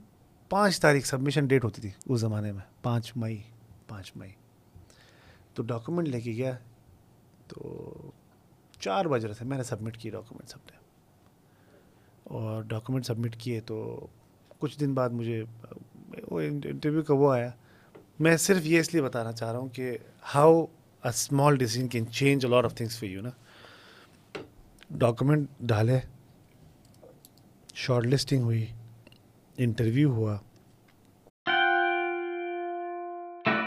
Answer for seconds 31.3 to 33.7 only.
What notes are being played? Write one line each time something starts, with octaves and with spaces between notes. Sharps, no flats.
F4 F#5 G5
A3 E4 F#4 B4 D5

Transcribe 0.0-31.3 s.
پانچ تاریخ سبمیشن ڈیٹ ہوتی تھی اس زمانے میں پانچ مئی پانچ مئی تو ڈاکومنٹ لے کے گیا تو چار بج رہے تھے میں نے سبمٹ کیے ڈاکومنٹ سب نے اور ڈاکومنٹ سبمٹ کیے تو کچھ دن بعد مجھے وہ انٹرویو کا وہ آیا۔ میں صرف یہ اس لیے بتانا چاہ رہا ہوں کہ how a small decision can change lot of things for you نا ڈاکومنٹ ڈالے شارٹ لسٹنگ ہوئی انٹرویو ہوا